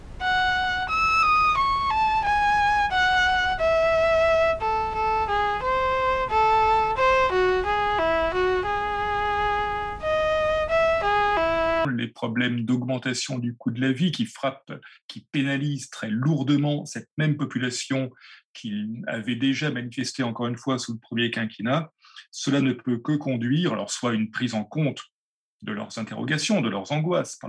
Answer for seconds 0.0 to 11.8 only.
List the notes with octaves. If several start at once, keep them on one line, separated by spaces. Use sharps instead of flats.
F#5
E6
D#6
C#6
A5
G#5
F#5
E5
A4
A4
G#4
C5
A4
C5
F#4
G#4
E4
F#4
G#4
D#5
E5
G#4
E4